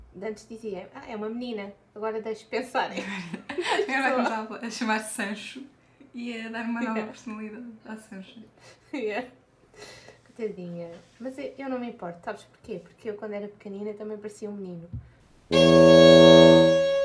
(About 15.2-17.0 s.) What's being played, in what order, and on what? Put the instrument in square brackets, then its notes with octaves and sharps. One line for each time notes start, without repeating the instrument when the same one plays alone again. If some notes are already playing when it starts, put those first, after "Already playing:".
[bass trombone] E2 [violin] C#5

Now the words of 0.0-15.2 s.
Antes dizia, ah, é uma menina, agora deixo pensar. Agora vai começar a chamar-se Sancho e a dar uma nova personalidade à Sancho. Yeah. Coitadinha. Mas eu, eu não me importo, sabes porquê? Porque eu quando era pequenina também parecia um menino.